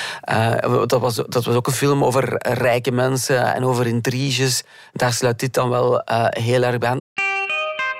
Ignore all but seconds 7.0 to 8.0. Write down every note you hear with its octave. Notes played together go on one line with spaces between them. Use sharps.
G4
D#5
C5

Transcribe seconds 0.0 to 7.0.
Uh, dat, was, dat was ook een film over rijke mensen en over intriges. Daar sluit dit dan wel uh, heel erg bij aan.